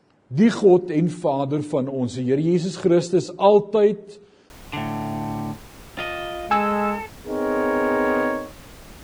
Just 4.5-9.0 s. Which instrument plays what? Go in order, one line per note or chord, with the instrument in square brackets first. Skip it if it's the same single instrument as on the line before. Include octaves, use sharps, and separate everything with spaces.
[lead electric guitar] A2 D3
F4 D#5
[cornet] G#3 [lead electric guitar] A4 [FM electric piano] G#5 E6
[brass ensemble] B3 C4 D#4 G#4 A#4 C#5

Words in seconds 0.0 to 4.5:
die God en Vader van ons Here Jesus Christus altyd